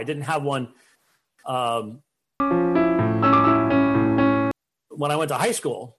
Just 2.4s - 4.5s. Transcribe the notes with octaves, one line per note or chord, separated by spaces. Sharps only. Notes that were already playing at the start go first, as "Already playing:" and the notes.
Already playing: C#4 D6
F3
E4
A2
C#4 E6
D6
E4 E6
C#4
A2
C#4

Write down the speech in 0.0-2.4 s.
I didn't have one um,